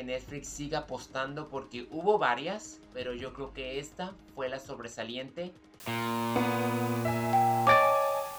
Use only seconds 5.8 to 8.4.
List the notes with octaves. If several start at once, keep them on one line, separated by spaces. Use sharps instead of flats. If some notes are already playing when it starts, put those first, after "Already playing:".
A#2
B3
E5 G#5
G5
C#5 D#5 G#5 A5 D6 A6 D7